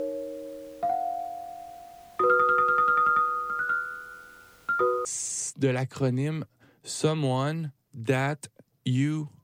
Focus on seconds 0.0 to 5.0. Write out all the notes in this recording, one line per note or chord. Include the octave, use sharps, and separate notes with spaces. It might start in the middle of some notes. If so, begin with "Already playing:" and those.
Already playing: D#4 A#4 C#5
F5
F#5
F#4 B4 D#6
F6
D#6
F6
D#6
F6
D#6
F6
D#6
F6
D#6
F6
F#6
F6
F6
F#4 B4 D#6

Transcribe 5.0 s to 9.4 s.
de l'acronyme Someone that you